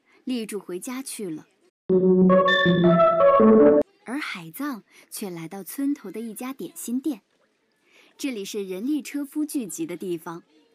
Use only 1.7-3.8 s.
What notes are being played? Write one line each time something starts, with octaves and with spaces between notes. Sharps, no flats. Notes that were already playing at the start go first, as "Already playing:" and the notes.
F#3
C#5
A6
F3
E5
C#5
A3
D4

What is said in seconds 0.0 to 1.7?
立柱回家去了。